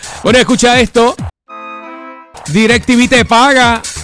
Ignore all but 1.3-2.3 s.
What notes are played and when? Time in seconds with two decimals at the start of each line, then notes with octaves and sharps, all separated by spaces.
1.49 A3 C4 E4 D#6
1.81 C4 E4